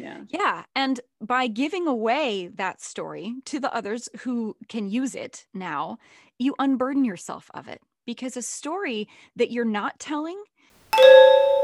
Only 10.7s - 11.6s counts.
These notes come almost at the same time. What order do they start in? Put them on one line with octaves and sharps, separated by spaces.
A5 C5 C#5